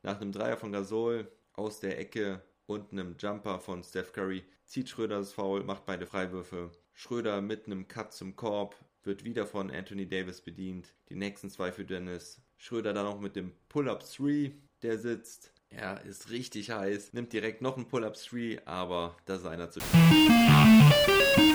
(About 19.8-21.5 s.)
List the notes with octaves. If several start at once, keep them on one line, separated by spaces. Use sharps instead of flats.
E3
D#4
A#3
D2
A3
D3
D5
G4
C#5
D#4